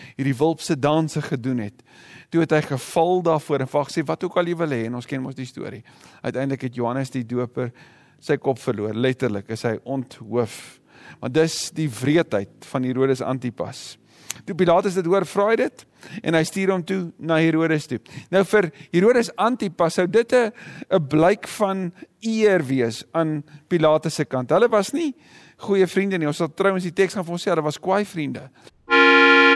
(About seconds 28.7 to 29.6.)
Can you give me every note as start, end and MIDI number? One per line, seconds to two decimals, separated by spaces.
28.90 29.53 61
28.90 29.53 65
28.90 29.53 70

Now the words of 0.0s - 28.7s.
hierdie wulpse danse gedoen het toe het hy geval daarvoor en vag sê wat ook al jy wil hê en ons ken mos die storie. Uiteindelik het Johannes die doper sy kop verloor letterlik is hy onthoof. Want dis die wreedheid van Herodes Antipas Toe Pilatus dit hoor, vra hy dit en hy stuur hom toe na Herodes toe. Nou vir Herodes Antipas sou dit 'n 'n blyk van eer wees aan Pilatus se kant. Hulle was nie goeie vriende nie. Ons sal trouens die teks gaan vir ons sê hulle was kwaai vriende.